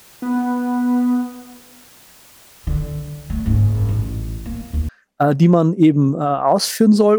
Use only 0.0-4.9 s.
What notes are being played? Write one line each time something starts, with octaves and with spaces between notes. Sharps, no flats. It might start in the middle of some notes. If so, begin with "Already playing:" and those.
B3
D3
A3
F#1 G#2
A1
A#3
D#2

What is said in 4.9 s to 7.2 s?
äh, die man eben äh, ausführen soll.